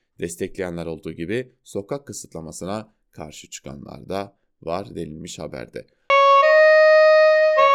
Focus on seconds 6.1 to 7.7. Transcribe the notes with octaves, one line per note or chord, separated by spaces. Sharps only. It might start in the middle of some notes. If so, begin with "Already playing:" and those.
Already playing: C#5
D#5
C#5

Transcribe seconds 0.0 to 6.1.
Destekleyenler olduğu gibi sokak kısıtlamasına karşı çıkanlar da var denilmiş haberde.